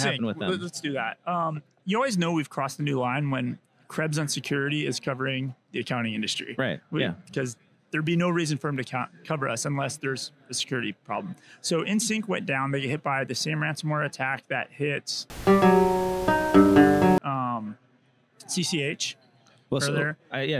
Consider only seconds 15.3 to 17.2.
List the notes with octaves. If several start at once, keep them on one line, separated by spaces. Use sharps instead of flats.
G3
F#3
D#4
G2
D3
F#3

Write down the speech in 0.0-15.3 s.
happened with Let- them? Let's do that. Um, you always know we've crossed the new line when Krebs on Security is covering the accounting industry. Right. We- Yeah. Because there'd be no reason for him to count, cover us unless there's a security problem. So Insynq went down. They get hit by the same ransomware attack that hit